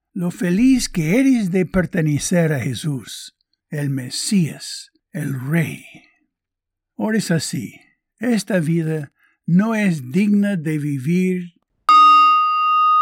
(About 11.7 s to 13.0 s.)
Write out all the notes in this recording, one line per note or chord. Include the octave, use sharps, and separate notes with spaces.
D#6